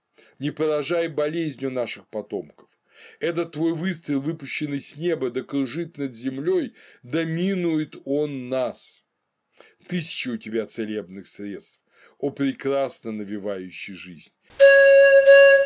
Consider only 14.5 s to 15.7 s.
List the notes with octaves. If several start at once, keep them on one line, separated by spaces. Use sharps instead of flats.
C#5
C#5